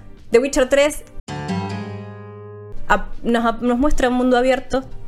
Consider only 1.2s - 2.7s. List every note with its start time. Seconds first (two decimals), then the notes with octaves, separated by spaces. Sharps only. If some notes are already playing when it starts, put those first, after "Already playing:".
1.28 D2 D3
1.48 G2 G3
1.69 G#2 G#3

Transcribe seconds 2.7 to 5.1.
a- nos, nos muestra un mundo abierto